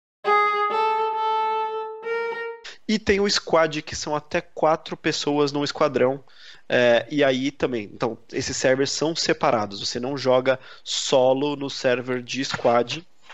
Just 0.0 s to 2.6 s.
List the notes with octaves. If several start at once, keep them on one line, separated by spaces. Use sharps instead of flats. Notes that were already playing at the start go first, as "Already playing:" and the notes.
G#4
A4
A4
A#4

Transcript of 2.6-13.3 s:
E tem o squad, que são até quatro pessoas num esquadrão. É, e aí também, então esses servers são separados. Você não joga solo no server de squad,